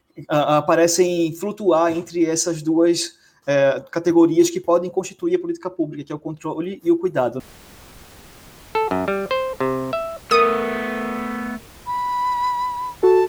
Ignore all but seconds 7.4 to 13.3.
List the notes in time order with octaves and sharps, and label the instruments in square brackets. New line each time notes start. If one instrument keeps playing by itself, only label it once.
[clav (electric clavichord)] A4
F#2
G3
C5
C3
E5
[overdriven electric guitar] A3 B3 [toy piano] A#4 [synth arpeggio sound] D#6
[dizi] B5
[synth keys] F#4 A4 [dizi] A5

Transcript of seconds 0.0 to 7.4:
uh, parecem flutuar entre essas duas uh, categorias que podem constituir a política pública, que é o controle e o cuidado.